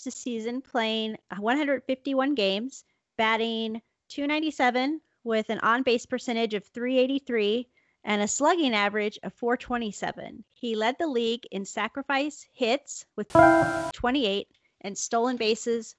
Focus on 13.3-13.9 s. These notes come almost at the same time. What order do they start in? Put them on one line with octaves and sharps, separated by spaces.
E4 F5 G5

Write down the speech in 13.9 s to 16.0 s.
28 and stolen bases